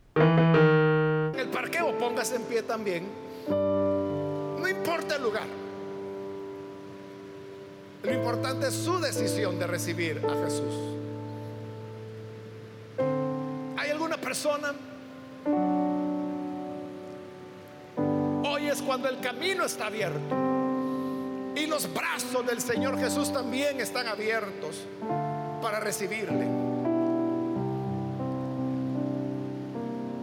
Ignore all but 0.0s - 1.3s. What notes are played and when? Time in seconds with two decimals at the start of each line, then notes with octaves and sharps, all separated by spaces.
0.16 D#3
0.20 E3
0.37 E3
0.54 D#3